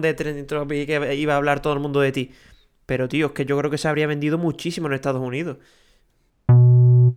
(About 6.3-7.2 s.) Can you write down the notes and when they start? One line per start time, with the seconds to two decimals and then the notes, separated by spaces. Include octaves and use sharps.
6.49 B2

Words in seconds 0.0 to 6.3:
de que iba a hablar todo el mundo de ti. Pero, tío, es que yo creo que se habría vendido muchísimo en Estados Unidos.